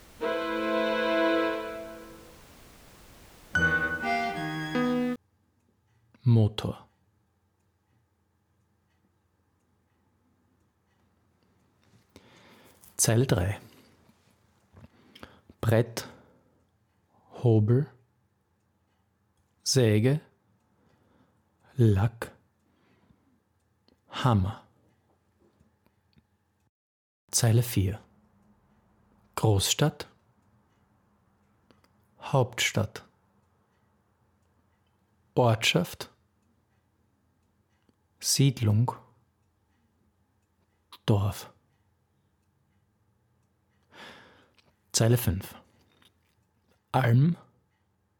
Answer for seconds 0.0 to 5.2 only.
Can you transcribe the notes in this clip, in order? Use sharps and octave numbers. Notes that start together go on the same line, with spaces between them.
A3 E4 B4 C5
E2 D#3 F#6
A#3 G4 F5
D#3 G#6
B3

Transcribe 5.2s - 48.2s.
Motor. Zeile 3. Brett, Hobel, Säge, Lack, Hammer. Zeile 4. Großstadt, Hauptstadt, Ortschaft, Siedlung, Dorf. Zeile 5. Alm,